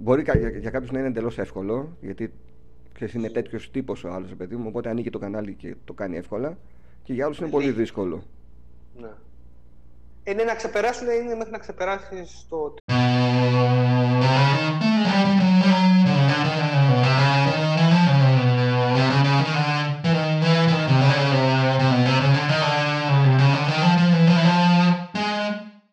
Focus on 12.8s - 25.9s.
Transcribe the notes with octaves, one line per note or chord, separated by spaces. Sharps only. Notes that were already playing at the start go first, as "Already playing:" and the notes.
B2
C3
C#3
D#3
A3
G#3
F#3
G3
G3
F#3
G3
F#3
D3
C#3
D3
D#3
D3
C#3
B2
C3
C#3
D#3
E3
F3
C#3
C3
B2
C3
C#3
C#3
D#3
D3
E3
D#3
E3
E3
D#3
C3
C#3
D3
C#3
C3
C3
B2
C3
C#3
D3
D#3
D3
C#3
C3
C#3
D3
D#3
F3
F3
E3
F3
E3
F3
G#3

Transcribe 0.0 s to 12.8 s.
Μπορεί για, για κάποιους να είναι εντελώς εύκολο, γιατί ξέρεις, είναι τέτοιος τύπος ο άλλος, παιδί μου. Οπότε ανοίγει το κανάλι και το κάνει εύκολα. Και για άλλους είναι πολύ δύσκολο. Ναι. Ε, ναι, να ξεπεράσουν είναι μέχρι να ξεπεράσεις